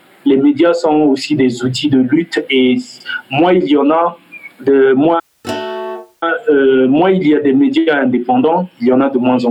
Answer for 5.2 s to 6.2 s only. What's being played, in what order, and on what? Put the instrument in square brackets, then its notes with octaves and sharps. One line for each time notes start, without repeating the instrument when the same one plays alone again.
[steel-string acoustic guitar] A3 F#4 A4